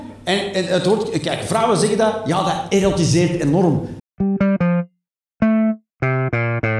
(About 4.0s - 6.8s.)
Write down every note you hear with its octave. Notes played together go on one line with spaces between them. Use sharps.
G3
G3
F3
A3
C3
A#2
A2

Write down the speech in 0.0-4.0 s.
en, het wordt, kijk, vrouwen zeggen dat, ja, dat erotiseert enorm.